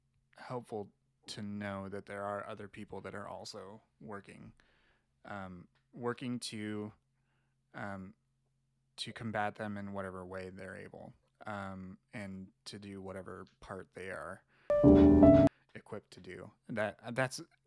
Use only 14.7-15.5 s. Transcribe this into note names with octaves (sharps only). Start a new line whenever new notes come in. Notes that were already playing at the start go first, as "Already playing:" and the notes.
Already playing: D5
E1 D2 D3 G3
A1 D3 E5